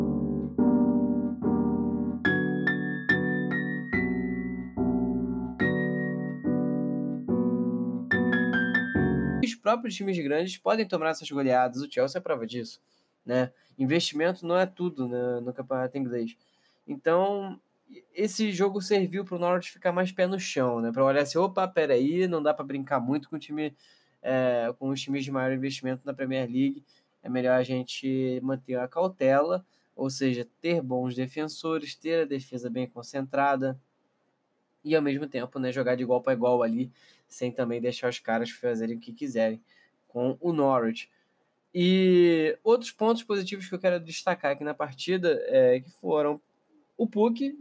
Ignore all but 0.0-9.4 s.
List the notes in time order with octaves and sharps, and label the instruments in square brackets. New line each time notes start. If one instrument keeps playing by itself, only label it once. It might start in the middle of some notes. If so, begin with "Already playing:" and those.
Already playing: [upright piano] D#2 D3 G3 B3
E2 B2 G3 A#3 D4
E2 B2 G3 A#3 D4
D3 F#3 B3 G#6
A6
D3 F#3 B3 A6
A#6
C2 B2 F#3 B6
C2 B2 F#3
D3 F#3 B3 D4 A#6
D3 F#3 B3 D4
A#2 F#3 B3
A#2 F#3 B3 A6
G#6
G6
A6
D2 C#3 F#3 A#3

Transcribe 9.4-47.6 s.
os próprios times grandes podem tomar essas goleadas. O Chelsea é prova disso. Né? Investimento não é tudo né, no campeonato inglês. Então, esse jogo serviu para o Norwich ficar mais pé no chão, né? Para olhar assim, opa, peraí, não dá para brincar muito com o time é, com os times de maior investimento na Premier League, é melhor a gente manter a cautela, ou seja, ter bons defensores, ter a defesa bem concentrada e ao mesmo tempo né, jogar de igual para igual ali, sem também deixar os caras fazerem o que quiserem com o Norwich. E outros pontos positivos que eu quero destacar aqui na partida é que foram o Puck